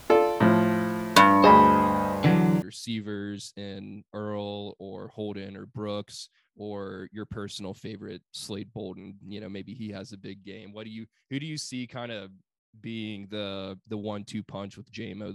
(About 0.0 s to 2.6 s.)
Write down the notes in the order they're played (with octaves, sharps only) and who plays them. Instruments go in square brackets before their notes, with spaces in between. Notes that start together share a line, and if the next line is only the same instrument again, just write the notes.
[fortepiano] F4 A4 D5
A2 F3
[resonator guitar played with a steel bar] G2
[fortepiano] D2 G#4 [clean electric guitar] C5 D#5 B5
[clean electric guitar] D3 E3 F#3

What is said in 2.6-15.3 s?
receivers in Earle or Holden or Brooks, or your personal favorite Slade Bolden. You know, maybe he has a big game. What do you who do you see kind of being the the one two punch with Jamo